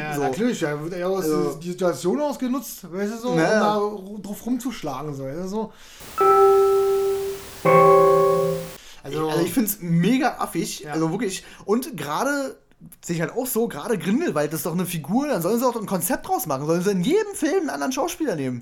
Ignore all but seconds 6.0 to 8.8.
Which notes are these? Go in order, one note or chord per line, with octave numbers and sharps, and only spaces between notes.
G4 E6
E3 G4 C5 C#5 C#6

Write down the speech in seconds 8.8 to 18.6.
Also, Also ich finde es mega affig, Ja. also wirklich. Und gerade sehe ich halt auch so, gerade Grindelwald ist doch eine Figur, dann sollen sie auch ein Konzept draus machen. Sollen sie in jedem Film einen anderen Schauspieler nehmen.